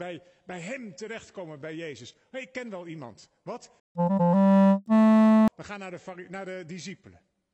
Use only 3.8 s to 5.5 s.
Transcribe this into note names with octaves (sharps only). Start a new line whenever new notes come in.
F3
G3
F3
G3
A3